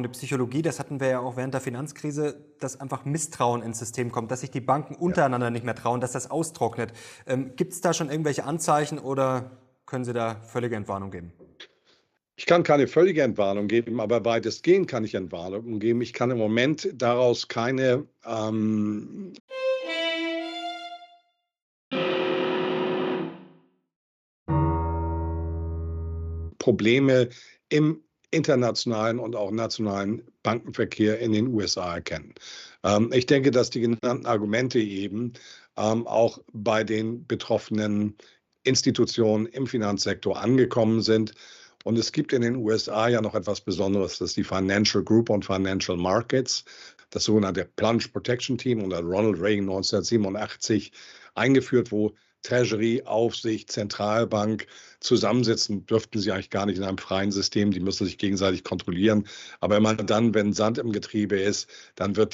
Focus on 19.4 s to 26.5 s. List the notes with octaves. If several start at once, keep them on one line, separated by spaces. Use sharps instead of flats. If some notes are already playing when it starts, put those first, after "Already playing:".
C5
E4
F5
E3 F#3 C4
E2 D3 C#4 A#5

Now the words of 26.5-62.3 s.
Probleme im internationalen und auch nationalen Bankenverkehr in den USA erkennen. Ähm, ich denke, dass die genannten Argumente eben ähm, auch bei den betroffenen Institutionen im Finanzsektor angekommen sind. Und es gibt in den USA ja noch etwas Besonderes, das ist die Financial Group und Financial Markets, das sogenannte Plunge Protection Team unter Ronald Reagan 1987 eingeführt, wo Treasury, Aufsicht, Zentralbank zusammensitzen, dürften sie eigentlich gar nicht in einem freien System. Die müssen sich gegenseitig kontrollieren. Aber immer dann, wenn Sand im Getriebe ist, dann wird